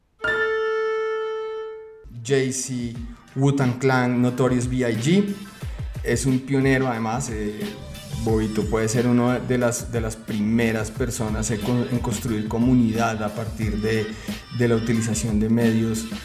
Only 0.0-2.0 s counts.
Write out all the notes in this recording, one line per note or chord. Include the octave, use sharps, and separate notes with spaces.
A4 F6 A6